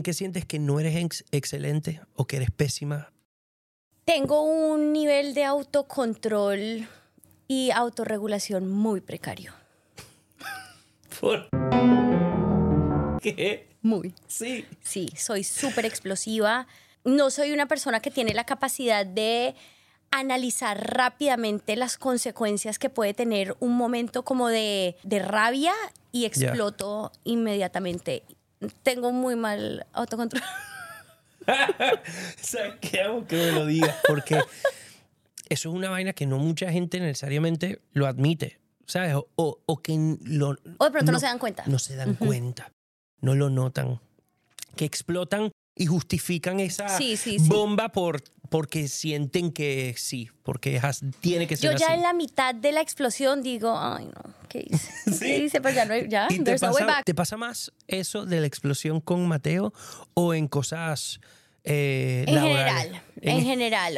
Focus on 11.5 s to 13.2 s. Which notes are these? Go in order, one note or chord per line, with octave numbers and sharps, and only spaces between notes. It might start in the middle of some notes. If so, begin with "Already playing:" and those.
C3
B3
G#3
F3
E1
E1
D3
D2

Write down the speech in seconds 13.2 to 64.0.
qué? Muy. Sí. Sí, soy súper explosiva. No soy una persona que tiene la capacidad de analizar rápidamente las consecuencias que puede tener un momento como de, de rabia y exploto inmediatamente. Tengo muy mal autocontrol. ¿Sabes qué hago que me lo digas? Porque eso es una vaina que no mucha gente necesariamente lo admite, ¿sabes? O, o- o que lo... O de pronto no se dan cuenta. No se dan cuenta, no lo notan. Que explotan y justifican esa Sí, sí, sí. bomba por, porque sienten que sí, porque tiene que Yo ser ya así. en la mitad de la explosión digo, ay no, ¿qué hice? ¿Qué hice? Pues ya no hay, ya, ¿Y te no way pasa, back. te pasa más eso de la explosión con Mateo o en cosas eh, En laborales? general, en general,